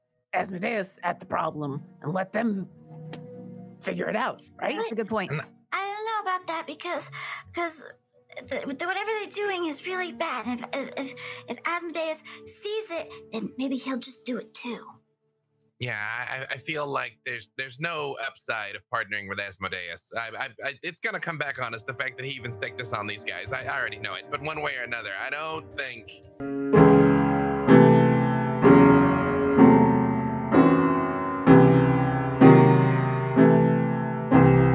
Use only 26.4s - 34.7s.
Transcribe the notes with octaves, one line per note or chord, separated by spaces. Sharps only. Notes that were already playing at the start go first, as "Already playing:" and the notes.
Already playing: C#3 C#4
C#2 C#3 E3 G#3
C3 E3 A3
F#1 E2 C#3 F#3
E2 C3 F#3 A3 C4
F#2 E3 C4 F#4
C#2 C3 E3
C3 D#3 F#3
C3 E3 A3
C2 C3 E3 C4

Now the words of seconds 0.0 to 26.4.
Asmodeus at the problem and let them figure it out, right? That's a good point. I don't know about that because because the, the, whatever they're doing is really bad. And if, if if Asmodeus sees it, then maybe he'll just do it too. Yeah, I, I feel like there's there's no upside of partnering with Asmodeus. I, I, I, it's gonna come back on us the fact that he even staked us on these guys. I, I already know it, but one way or another, I don't think